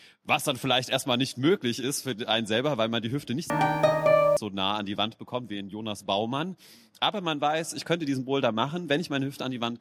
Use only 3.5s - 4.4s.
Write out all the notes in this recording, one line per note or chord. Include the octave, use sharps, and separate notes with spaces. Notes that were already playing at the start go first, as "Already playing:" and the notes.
Already playing: D#3 A#3 D4
G5
D#5
D5